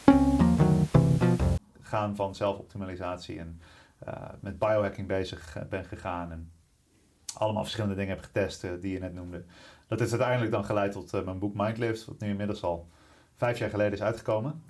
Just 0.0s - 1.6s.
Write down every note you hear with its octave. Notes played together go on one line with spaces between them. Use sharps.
C#2 C4 C#4
D#2 F3 A#3
F#1 D2 D#3 F#3
F#1 D2 C3 E3
B2 F3
C2 F2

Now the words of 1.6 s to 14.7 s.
gegaan van zelfoptimalisatie. En eh, met biohacking bezig ben gegaan. En allemaal verschillende dingen heb getest eh, die je net noemde. Dat is uiteindelijk dan geleid tot eh, mijn boek Mindlift. Wat nu inmiddels al vijf jaar geleden is uitgekomen.